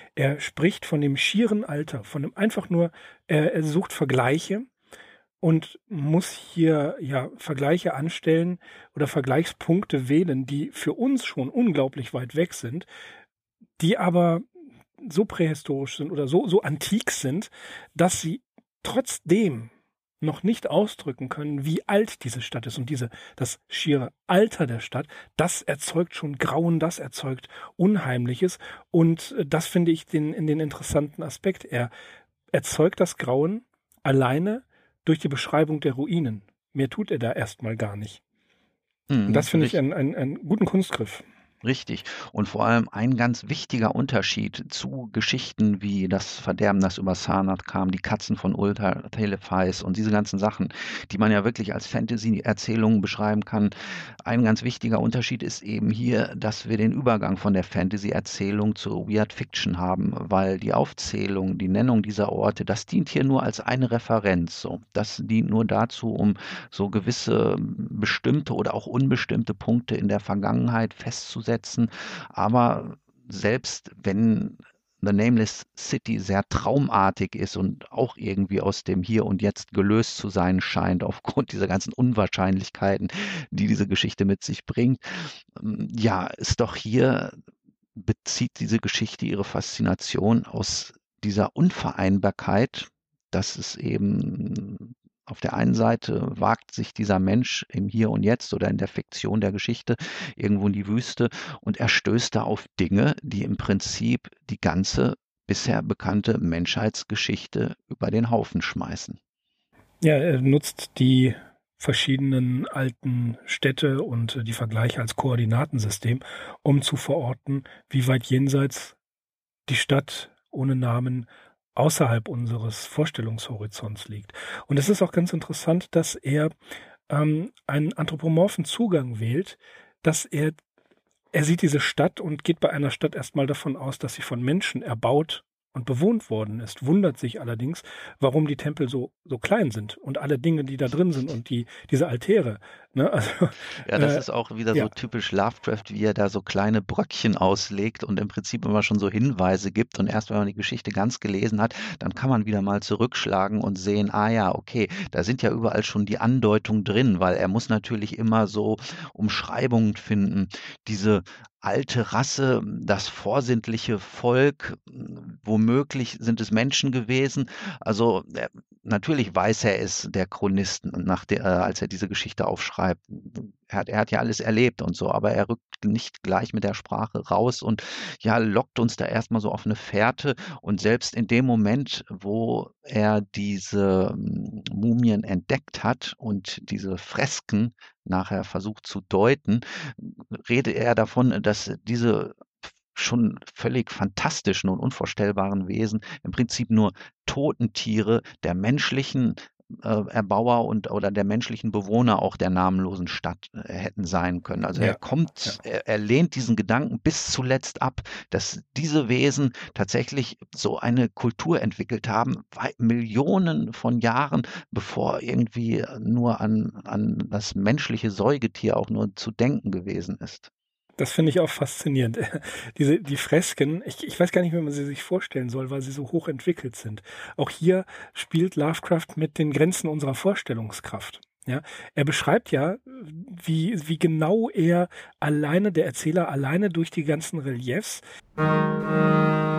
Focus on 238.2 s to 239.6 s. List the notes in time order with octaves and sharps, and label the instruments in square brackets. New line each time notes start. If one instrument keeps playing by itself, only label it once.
[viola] D#3 [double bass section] F#3 G#3
[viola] D#3 [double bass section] F#3 G#3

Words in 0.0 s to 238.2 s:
Er spricht von dem schieren Alter, von dem einfach nur, er, er sucht Vergleiche und muss hier ja Vergleiche anstellen oder Vergleichspunkte wählen, die für uns schon unglaublich weit weg sind, die aber so prähistorisch sind oder so, so antik sind, dass sie trotzdem noch nicht ausdrücken können, wie alt diese Stadt ist. Und diese, das schiere Alter der Stadt, das erzeugt schon Grauen, das erzeugt Unheimliches. Und das finde ich den, in den interessanten Aspekt. Er erzeugt das Grauen alleine durch die Beschreibung der Ruinen. Mehr tut er da erstmal gar nicht. Mhm, Und das finde ich einen, einen, einen guten Kunstgriff. Richtig. Und vor allem ein ganz wichtiger Unterschied zu Geschichten wie das Verderben, das über Sarnath kam, die Katzen von Ulta, Telephais und diese ganzen Sachen, die man ja wirklich als Fantasy-Erzählungen beschreiben kann. Ein ganz wichtiger Unterschied ist eben hier, dass wir den Übergang von der Fantasy-Erzählung zur Weird Fiction haben, weil die Aufzählung, die Nennung dieser Orte, das dient hier nur als eine Referenz. So. Das dient nur dazu, um so gewisse bestimmte oder auch unbestimmte Punkte in der Vergangenheit festzusetzen umsetzen. Aber selbst wenn The Nameless City sehr traumartig ist und auch irgendwie aus dem Hier und Jetzt gelöst zu sein scheint, aufgrund dieser ganzen Unwahrscheinlichkeiten, die diese Geschichte mit sich bringt. Ja, ist doch hier bezieht diese Geschichte ihre Faszination aus dieser Unvereinbarkeit, dass es eben auf der einen Seite wagt sich dieser Mensch im Hier und Jetzt oder in der Fiktion der Geschichte irgendwo in die Wüste und er stößt da auf Dinge, die im Prinzip die ganze bisher bekannte Menschheitsgeschichte über den Haufen schmeißen. Ja, er nutzt die verschiedenen alten Städte und die Vergleiche als Koordinatensystem, um zu verorten, wie weit jenseits die Stadt ohne Namen außerhalb unseres Vorstellungshorizonts liegt. Und es ist auch ganz interessant, dass er ähm, einen anthropomorphen Zugang wählt, dass er er sieht diese Stadt und geht bei einer Stadt erstmal davon aus, dass sie von Menschen erbaut und bewohnt worden ist, wundert sich allerdings, warum die Tempel so, so klein sind und alle Dinge, die da drin sind und die, diese Altäre. Ne? Also, ja, das äh, ist auch wieder ja. so typisch Lovecraft, wie er da so kleine Bröckchen auslegt und im Prinzip immer schon so Hinweise gibt und erst wenn man die Geschichte ganz gelesen hat, dann kann man wieder mal zurückschlagen und sehen, ah ja, okay, da sind ja überall schon die Andeutungen drin, weil er muss natürlich immer so Umschreibungen finden, diese alte Rasse, das vorsintliche Volk, womöglich sind es Menschen gewesen. Also äh, natürlich weiß er es, der Chronist, nach der, äh, als er diese Geschichte aufschreibt. Er hat, er hat ja alles erlebt und so, aber er rückt nicht gleich mit der Sprache raus und ja, lockt uns da erstmal so auf eine Fährte. Und selbst in dem Moment, wo er diese hm, Mumien entdeckt hat und diese Fresken nachher versucht zu deuten, rede er davon, dass diese schon völlig fantastischen und unvorstellbaren Wesen im Prinzip nur Totentiere der menschlichen äh, Erbauer und oder der menschlichen Bewohner auch der namenlosen Stadt äh, hätten sein können. Also ja, er kommt, ja. er, er lehnt diesen Gedanken bis zuletzt ab, dass diese Wesen tatsächlich so eine Kultur entwickelt haben, Millionen von Jahren, bevor irgendwie nur an, an das menschliche Säugetier auch nur zu denken gewesen ist. Das finde ich auch faszinierend. Diese, die Fresken, ich, ich weiß gar nicht, wie man sie sich vorstellen soll, weil sie so hoch entwickelt sind. Auch hier spielt Lovecraft mit den Grenzen unserer Vorstellungskraft. Ja, er beschreibt ja, wie, wie genau er alleine, der Erzähler alleine durch die ganzen Reliefs